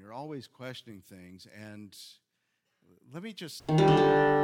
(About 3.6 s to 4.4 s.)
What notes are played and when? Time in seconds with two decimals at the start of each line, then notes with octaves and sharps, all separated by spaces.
3.69 D#3
3.78 G3
3.88 D3
3.97 G3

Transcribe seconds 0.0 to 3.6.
You're always questioning things. And let me just